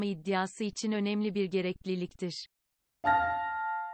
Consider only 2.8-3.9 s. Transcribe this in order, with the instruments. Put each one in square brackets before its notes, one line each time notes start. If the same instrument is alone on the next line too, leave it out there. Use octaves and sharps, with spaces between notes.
[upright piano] F5 A5 F6 A#6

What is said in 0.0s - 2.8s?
iddiası için önemli bir gerekliliktir.